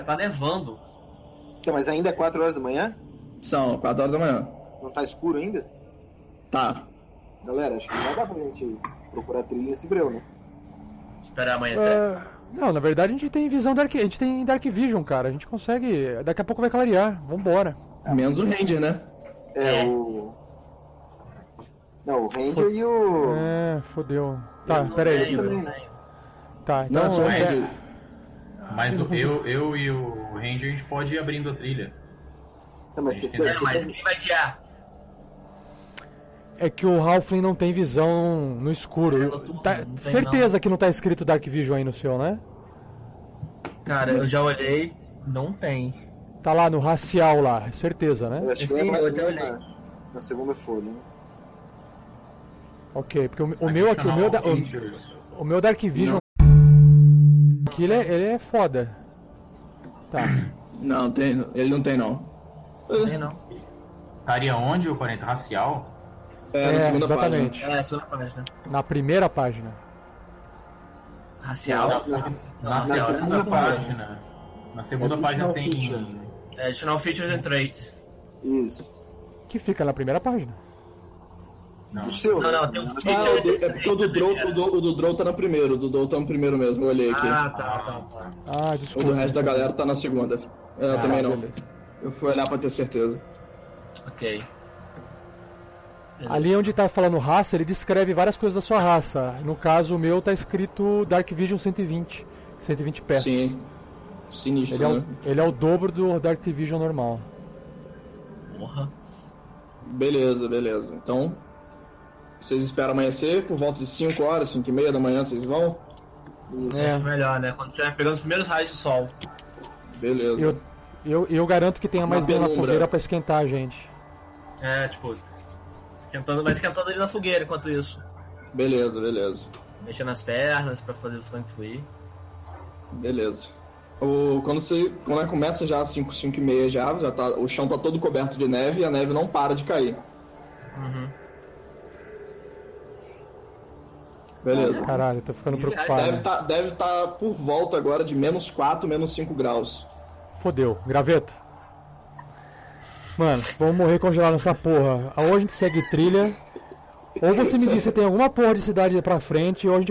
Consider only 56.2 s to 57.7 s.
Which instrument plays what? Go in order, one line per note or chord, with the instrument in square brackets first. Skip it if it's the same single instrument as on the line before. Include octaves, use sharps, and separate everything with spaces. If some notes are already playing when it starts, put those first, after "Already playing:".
[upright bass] D3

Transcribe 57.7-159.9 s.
aqui, ele é, ele é foda. Tá. Não, tem, ele não tem não. Não tem, não. Estaria onde o 40 racial? É, na É, segunda exatamente. É, só na página. Na primeira página. Racial? Na, Na, na segunda essa página. página. Na segunda É página additional tem. feature. É, additional features and traits. Isso. Que fica na primeira página. Não. Do seu. Não, né? não, tem um Ah, feature o de- é porque o do Drow, o do, o do Drow tá no primeiro, o do Drow tá no primeiro mesmo, eu olhei aqui. Ah, tá, tá, tá. Ah, o desculpa. do resto da galera tá na segunda. É, eu Ah, também não. beleza. Eu fui olhar pra ter certeza. Ok. Ali onde tá falando raça, ele descreve várias coisas da sua raça. No caso, o meu tá escrito Dark Vision 120. 120 pés. Sim. Sinistro, Ele é, né? o, ele é o dobro do Dark Vision normal. Porra. Beleza, beleza. Então, vocês esperam amanhecer por volta de 5 horas, 5 e meia da manhã vocês vão? É. Melhor, né? Quando tiver pegando os primeiros raios de sol. Beleza. Eu, eu, eu garanto que tenha mais lenha na fogueira pra esquentar a gente. É, tipo. Esquentando, vai esquentando ali na fogueira enquanto isso. Beleza, beleza. Mexendo as pernas pra fazer o sangue fluir. Beleza. O, quando você quando começa já às 5, 5 e meia já, já tá, o chão tá todo coberto de neve e a neve não para de cair. Uhum. Beleza. Caralho, tô ficando preocupado. Deve tá, deve tá por volta agora de menos 4, menos 5 graus. Fodeu. Graveto. Mano, vamos morrer congelado nessa porra. Ou a gente segue trilha, ou você me diz se tem alguma porra de cidade pra frente, ou a gente